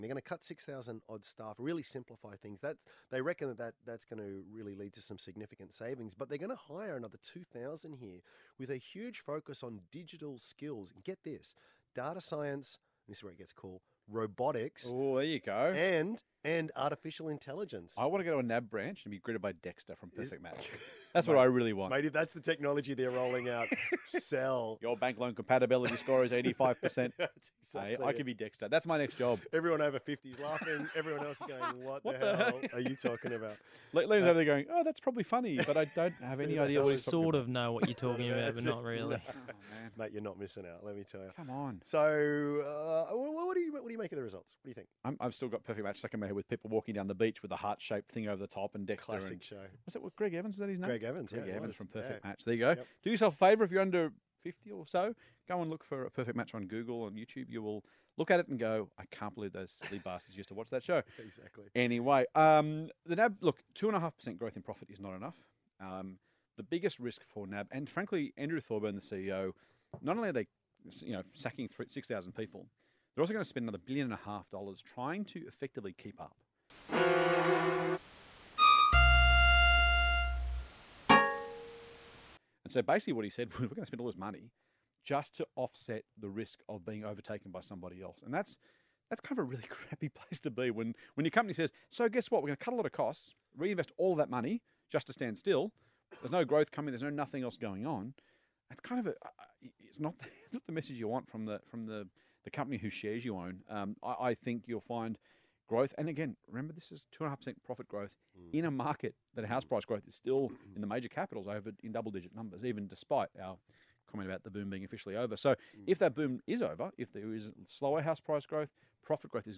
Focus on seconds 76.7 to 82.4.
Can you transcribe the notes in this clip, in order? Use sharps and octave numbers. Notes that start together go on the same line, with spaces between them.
E3 F3 F#4
D6 D#6
B1 F5
A#4 C#5 G#5 A#5